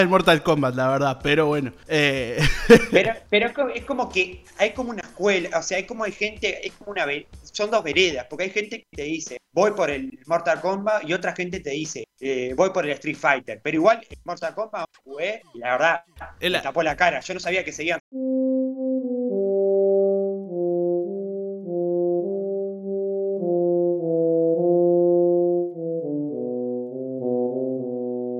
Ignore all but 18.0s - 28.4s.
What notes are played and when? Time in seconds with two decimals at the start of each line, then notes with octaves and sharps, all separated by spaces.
18.14 C4
18.72 C4
19.01 B3
19.30 G3
20.48 F3
21.06 G3
21.65 F3
22.22 G3
22.82 G3
23.39 F3
23.98 E3
24.56 F3
25.74 E3
26.02 D3
26.31 B2
26.91 C3
27.20 B2
27.49 C3
27.79 B2